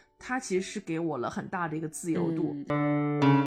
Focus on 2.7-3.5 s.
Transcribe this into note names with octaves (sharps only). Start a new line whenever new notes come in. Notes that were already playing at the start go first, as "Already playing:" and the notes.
Already playing: D3
C#3